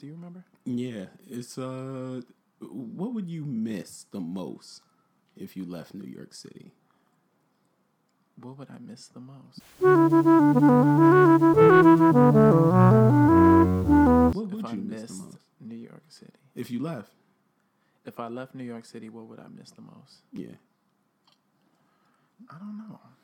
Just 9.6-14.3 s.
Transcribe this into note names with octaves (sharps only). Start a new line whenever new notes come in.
D3 F#4
E4
E4
E4
D3 D4
B3
D4
B3
D4
E4
F#4
E4
E4
E3 A4
F#4
E4
E4
D3 B3
A3
E3
B2 F#3
A3
D4
F#2 E4
E2 D4
B3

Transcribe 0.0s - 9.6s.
Do you remember? Yeah, it's uh, what would you miss the most if you left New York City? What would I miss the most?